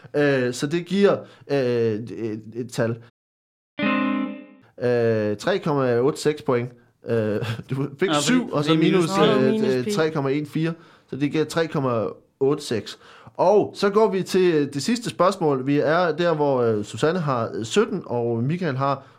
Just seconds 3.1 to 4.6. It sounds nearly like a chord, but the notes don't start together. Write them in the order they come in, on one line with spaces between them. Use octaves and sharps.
D4 G#3 C4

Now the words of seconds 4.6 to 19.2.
Øh, 3,86 point. Øh, du fik Ja, 7, fordi og så minus øh, Minus øh, 3,14. Så det giver 3,86. Og så går vi til øh, det sidste spørgsmål. Vi er der, hvor øh, Susanne har øh, 17, og Michael har